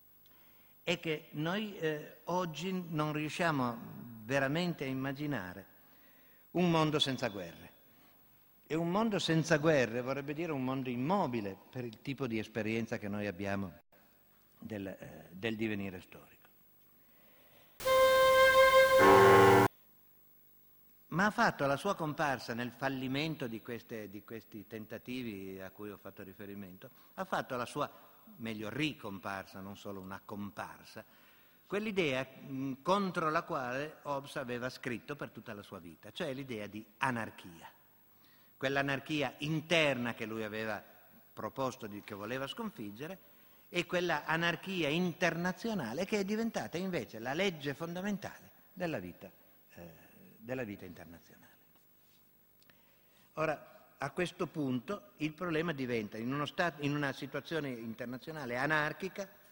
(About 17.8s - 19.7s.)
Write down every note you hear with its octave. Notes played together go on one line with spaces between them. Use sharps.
C5
G2 A#2